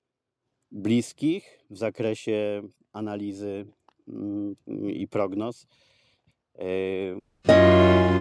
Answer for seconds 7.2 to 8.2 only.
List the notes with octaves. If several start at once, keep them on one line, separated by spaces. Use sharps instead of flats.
F#2 C#4 E4 F4 D#5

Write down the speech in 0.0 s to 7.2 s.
bliskich w zakresie analizy mm, i prognoz e,